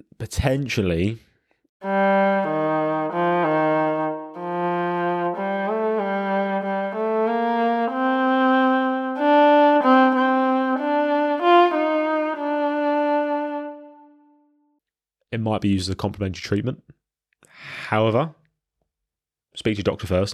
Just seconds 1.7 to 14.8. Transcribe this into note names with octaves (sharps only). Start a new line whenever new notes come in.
G3
D#3
F3
D#3
F3
G3
A3
G3
G3
A3
A#3
C4
D4
C4
C4
D4
F4
D#4
D4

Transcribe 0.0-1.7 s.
potentially